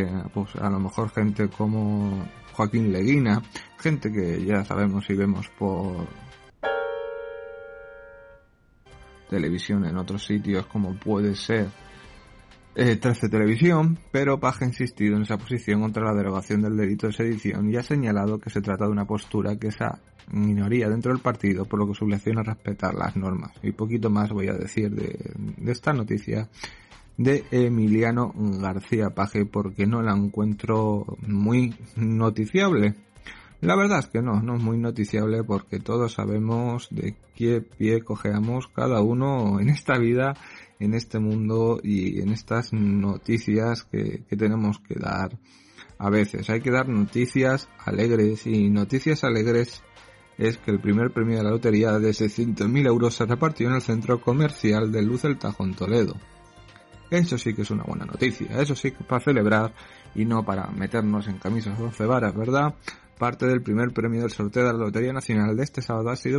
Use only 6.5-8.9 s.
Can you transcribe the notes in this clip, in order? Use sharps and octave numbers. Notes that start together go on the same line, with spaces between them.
A4 A#4 C#5 G5 F6 G#6